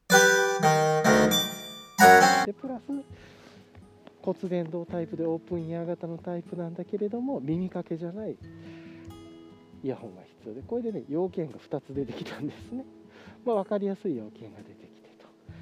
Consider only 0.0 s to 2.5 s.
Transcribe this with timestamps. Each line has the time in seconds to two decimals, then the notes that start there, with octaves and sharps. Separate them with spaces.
0.10 G4 B4 D5
0.63 D#3
1.05 D2 D#3
1.31 D6
1.99 F#2 C#5 F#5 A#5 B5
2.20 C4 C#4